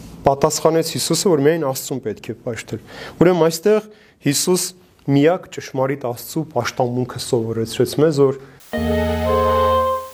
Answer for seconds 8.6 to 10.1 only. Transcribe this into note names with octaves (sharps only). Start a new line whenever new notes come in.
E2 A#3 G#4 A4 D#5 F#5
C5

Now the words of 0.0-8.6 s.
Պատասխանեց Հիսուսը, որ միայն Աստծուն պետք է պաշտել։ Ուրեմն այստեղ Հիսուս միակ ճշմարիտ Աստծո պաշտամունքը սովորեցրեց մեզ, որ